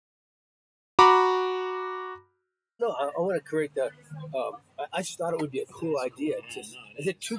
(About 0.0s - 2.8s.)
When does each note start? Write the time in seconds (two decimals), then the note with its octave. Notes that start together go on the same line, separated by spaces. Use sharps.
0.99 F#4 A#5 B5 D6